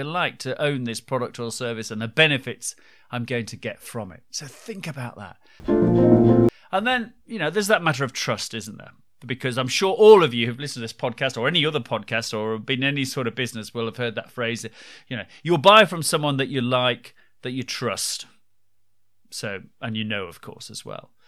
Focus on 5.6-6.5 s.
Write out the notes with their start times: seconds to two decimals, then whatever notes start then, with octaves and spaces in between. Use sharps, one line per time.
5.68 A3 D4 F4
5.82 A#2 F3
5.98 C4 D#4
6.12 A2
6.26 A3 C4 F4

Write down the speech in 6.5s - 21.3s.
and then you know there's that matter of trust isn't there because i'm sure all of you who've listened to this podcast or any other podcast or been in any sort of business will have heard that phrase you know you'll buy from someone that you like that you trust So, and you know, of course, as well.